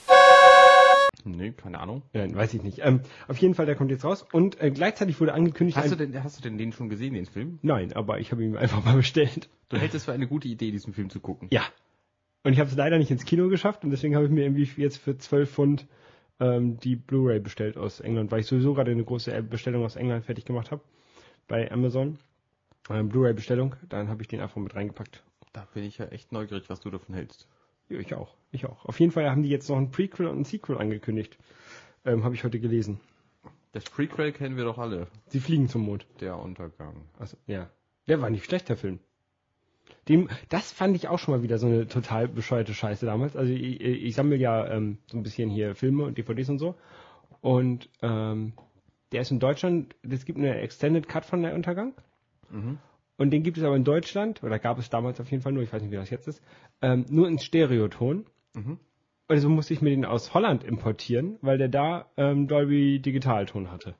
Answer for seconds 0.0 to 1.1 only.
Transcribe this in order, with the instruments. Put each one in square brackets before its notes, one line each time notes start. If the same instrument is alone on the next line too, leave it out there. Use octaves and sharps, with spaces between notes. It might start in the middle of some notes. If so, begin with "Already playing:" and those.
[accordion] C5 F#5 [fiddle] C#5